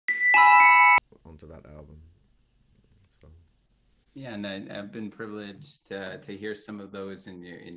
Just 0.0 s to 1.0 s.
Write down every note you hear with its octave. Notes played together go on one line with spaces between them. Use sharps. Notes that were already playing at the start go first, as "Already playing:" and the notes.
B6
G#5 B5 E6 E7
C#7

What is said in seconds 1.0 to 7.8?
onto that album. So. Yeah, and I, have been privileged to, to hear some of those in your in